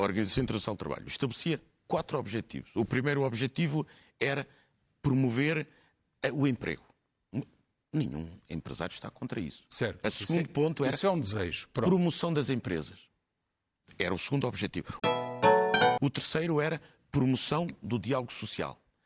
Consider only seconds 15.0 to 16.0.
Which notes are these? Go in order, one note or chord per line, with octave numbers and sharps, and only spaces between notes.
B2 E5
F#3 A3
G5
B2 F#5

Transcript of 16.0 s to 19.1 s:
O terceiro era promoção do diálogo social.